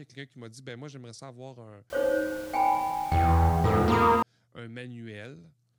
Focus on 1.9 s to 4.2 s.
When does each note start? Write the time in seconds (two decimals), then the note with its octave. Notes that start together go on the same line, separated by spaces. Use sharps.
1.93 D#4 C5 C#5
2.54 G5 G#5 B5
3.12 E2 G5
3.64 G#2 F4 A4 E6
3.88 A#3 A#5 B5 D#6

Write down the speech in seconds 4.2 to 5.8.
un, manuel.